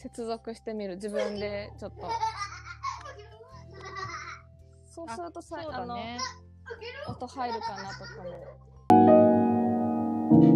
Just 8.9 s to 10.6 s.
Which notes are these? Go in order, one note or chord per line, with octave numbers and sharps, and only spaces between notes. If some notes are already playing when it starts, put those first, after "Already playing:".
Already playing: G#2 F#3 A#3 F#5 G#5
D#5
C#3 E3 A#3 D#4